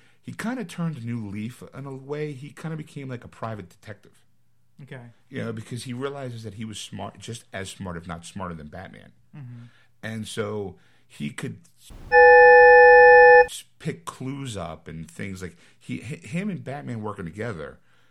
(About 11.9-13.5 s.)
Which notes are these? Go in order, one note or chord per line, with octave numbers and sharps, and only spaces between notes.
B4 G#5 A6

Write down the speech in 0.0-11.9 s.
he kind of turned a new leaf in a way. He kind of became like a private detective. Okay. You know, because he realizes that he was smart, just as smart, if not smarter than Batman. Mm-hmm. And so he could